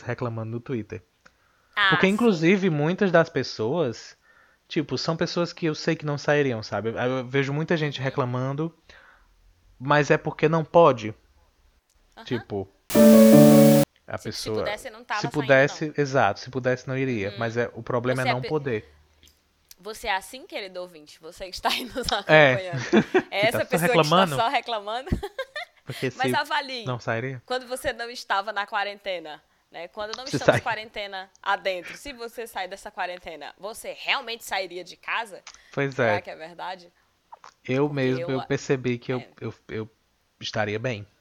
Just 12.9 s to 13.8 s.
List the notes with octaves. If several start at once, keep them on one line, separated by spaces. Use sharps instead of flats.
A3 D5
C#5
D3 D5
C#5